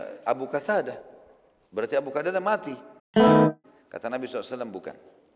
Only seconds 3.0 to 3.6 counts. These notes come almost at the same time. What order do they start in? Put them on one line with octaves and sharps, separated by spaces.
A3 B3 E4 D#3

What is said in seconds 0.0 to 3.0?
Abu Qatadah. Berarti Abu Qatadah mati.